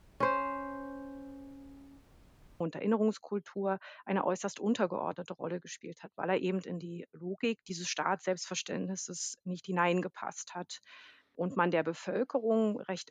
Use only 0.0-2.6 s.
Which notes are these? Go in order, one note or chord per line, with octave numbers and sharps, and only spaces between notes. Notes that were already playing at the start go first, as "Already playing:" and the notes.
C#4 C5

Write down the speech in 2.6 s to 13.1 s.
und Erinnerungskultur eine äußerst untergeordnete Rolle gespielt hat, weil er eben in die Logik dieses Staatsselbstverständnisses nicht hineingepasst hat und man der Bevölkerung recht